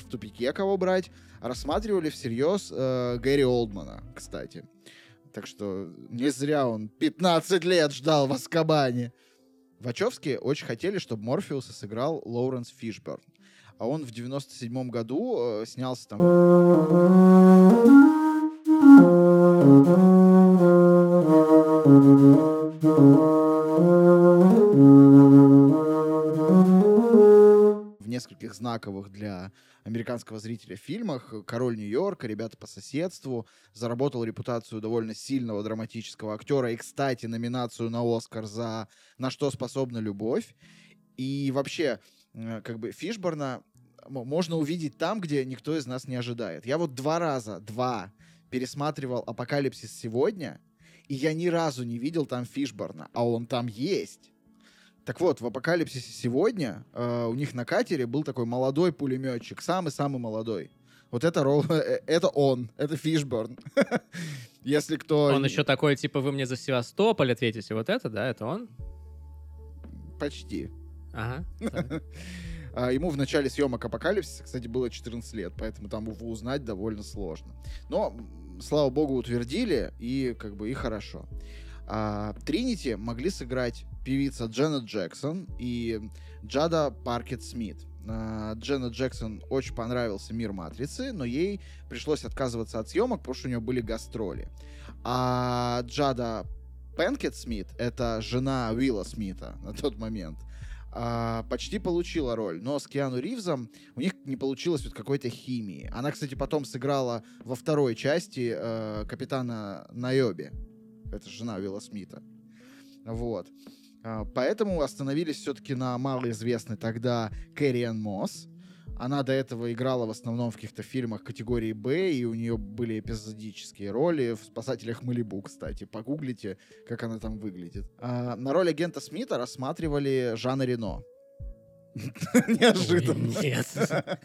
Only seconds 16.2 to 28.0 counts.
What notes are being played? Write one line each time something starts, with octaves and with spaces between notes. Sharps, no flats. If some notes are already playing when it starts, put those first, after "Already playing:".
Already playing: F3
D#3
F3
F#3
A#3
C#4
D#4
D#4
C#4
F3
C#3
F3
F#3
F3
D#3
C#3
C#3
C#3
D#3
D#3
C#3
D#3
F3
F#3
A#3
G#3
C#3
D#3
D#3
F#3
F#3
G#3
A#3
G#3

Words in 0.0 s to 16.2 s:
в тупике, кого брать. Рассматривали всерьез э, Гэри Олдмана, кстати. Так что не зря он 15 лет ждал в Аскабане. Вачовски очень хотели, чтобы Морфеуса сыграл Лоуренс Фишберн. А он в 97 году э, снялся там